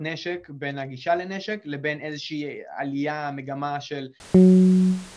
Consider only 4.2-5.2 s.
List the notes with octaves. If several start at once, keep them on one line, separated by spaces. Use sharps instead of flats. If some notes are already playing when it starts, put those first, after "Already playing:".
F#3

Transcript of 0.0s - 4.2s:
נשק, בין הגישה לנשק, לבין איזושהי עלייה, מגמה של,